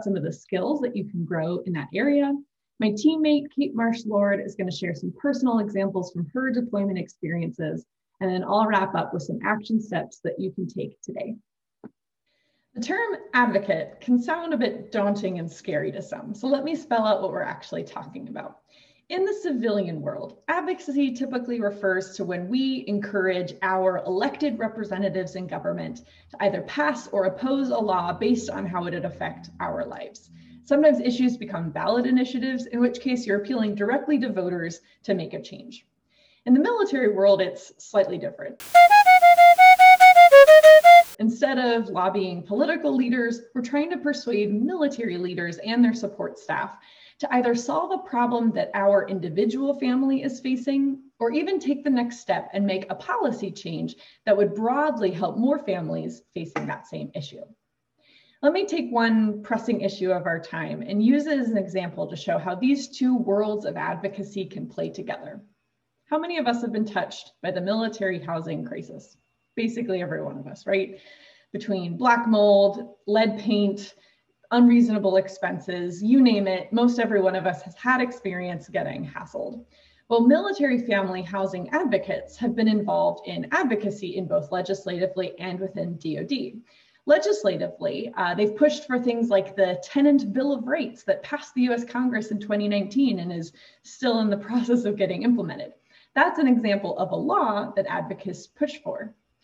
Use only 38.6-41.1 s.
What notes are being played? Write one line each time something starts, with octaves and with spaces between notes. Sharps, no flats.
F5
G#5
F#5
F5
F5
F#5
F#5
F#5
F5
C#5
D#5
D#5
F5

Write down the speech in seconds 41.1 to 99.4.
Instead of lobbying political leaders, we're trying to persuade military leaders and their support staff to either solve a problem that our individual family is facing or even take the next step and make a policy change that would broadly help more families facing that same issue. Let me take one pressing issue of our time and use it as an example to show how these two worlds of advocacy can play together. How many of us have been touched by the military housing crisis? Basically, every one of us, right? Between black mold, lead paint, unreasonable expenses, you name it, most every one of us has had experience getting hassled. Well, military family housing advocates have been involved in advocacy in both legislatively and within DoD. Legislatively, uh, they've pushed for things like the Tenant Bill of Rights that passed the US Congress in 2019 and is still in the process of getting implemented. That's an example of a law that advocates push for.